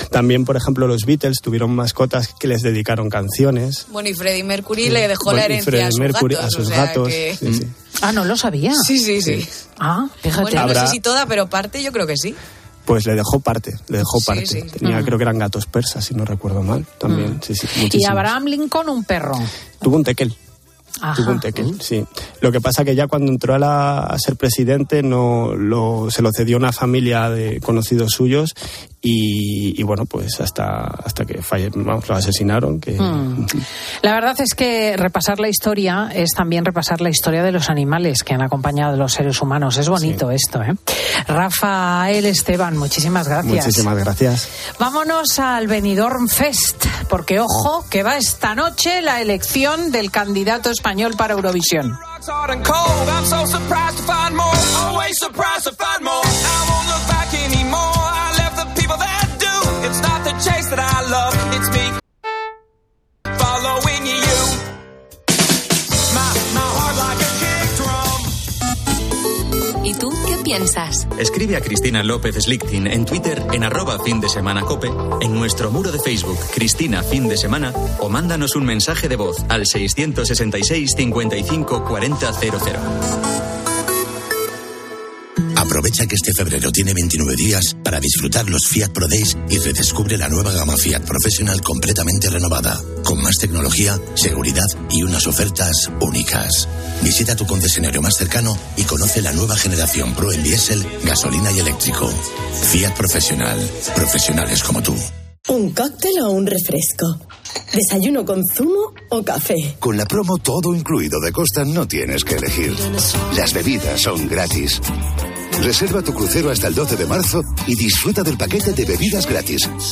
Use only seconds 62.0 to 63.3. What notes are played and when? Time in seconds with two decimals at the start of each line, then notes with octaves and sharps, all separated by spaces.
62.24 A4